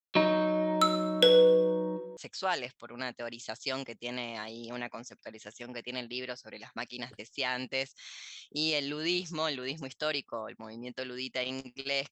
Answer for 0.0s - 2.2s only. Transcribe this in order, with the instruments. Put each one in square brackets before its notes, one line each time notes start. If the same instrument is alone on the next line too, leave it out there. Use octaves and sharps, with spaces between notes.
[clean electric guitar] F#3 D#4
[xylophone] E6
B4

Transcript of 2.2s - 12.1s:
Sexuales, por una teorización que tiene ahí, una conceptualización que tiene el libro sobre las máquinas deseantes y el ludismo, el ludismo histórico, el movimiento ludita inglés,